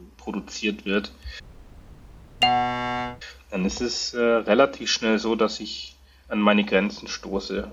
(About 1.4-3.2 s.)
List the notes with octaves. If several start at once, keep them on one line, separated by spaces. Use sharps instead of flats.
B2 F#5 F7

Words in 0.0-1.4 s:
produziert wird,